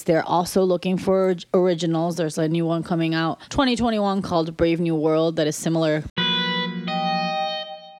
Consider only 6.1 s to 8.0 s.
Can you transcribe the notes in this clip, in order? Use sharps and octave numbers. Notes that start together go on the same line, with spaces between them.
F3 F#3 A#3 B4
D#5 G5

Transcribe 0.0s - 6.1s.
They're also looking for originals. There's a new one coming out 2021 called Brave New World that is similar.